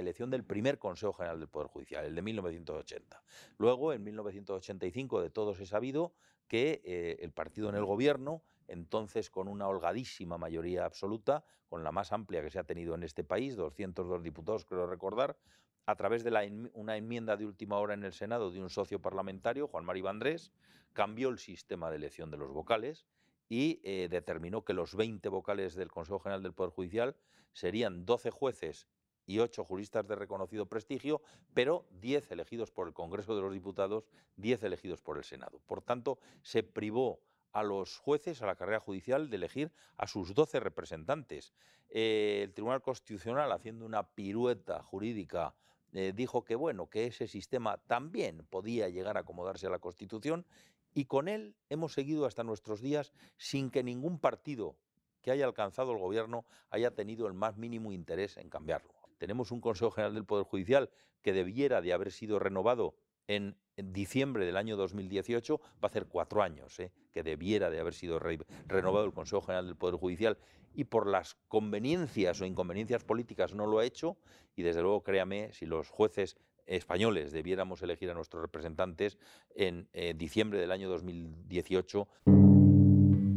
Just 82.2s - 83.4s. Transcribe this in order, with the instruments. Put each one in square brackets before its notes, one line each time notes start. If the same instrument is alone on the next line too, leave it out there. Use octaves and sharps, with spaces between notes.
[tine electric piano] G2 C#3